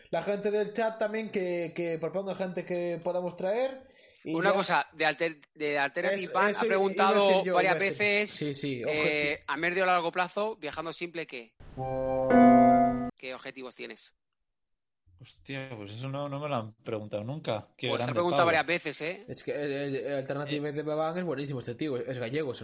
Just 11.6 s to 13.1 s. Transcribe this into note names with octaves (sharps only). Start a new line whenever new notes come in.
C3 G5
B3 F5